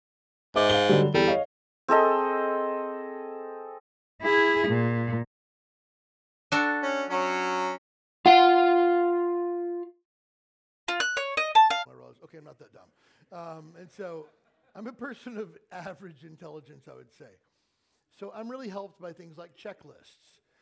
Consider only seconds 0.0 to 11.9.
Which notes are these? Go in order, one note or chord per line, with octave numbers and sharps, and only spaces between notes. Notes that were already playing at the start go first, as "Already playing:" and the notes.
G#2 D#5 E5 D6
F5 G7
D3 F#3 G3
E2 G3 A4
C#5 D#5 F5
C4 G#4 A4 D#5
E4 G#4
A#2
D4 F#4 A4
C#4
F#3 C#4
F4 F5 F#5
F4
F#6
C#5
D#5
A5
F5